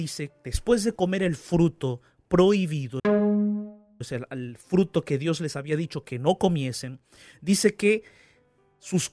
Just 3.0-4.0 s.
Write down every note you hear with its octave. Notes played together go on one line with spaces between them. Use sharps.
G#3